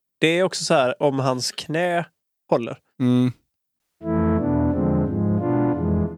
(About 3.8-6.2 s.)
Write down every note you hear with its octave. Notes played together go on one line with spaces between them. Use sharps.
F2 E3 A3 E4
E2 B2 B3 D4
E2 D3 F3 G#3 C4
G#2 F3 G#3
B2 B3 D4 F4
F2 E3 G#3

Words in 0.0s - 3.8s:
Det är också så här om hans knä håller. Mm.